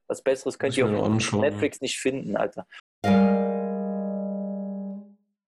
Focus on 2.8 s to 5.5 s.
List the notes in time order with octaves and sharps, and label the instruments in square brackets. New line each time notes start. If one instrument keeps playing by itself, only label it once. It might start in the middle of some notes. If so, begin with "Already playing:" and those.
[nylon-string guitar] G3 G#3 A#4 D#5 F5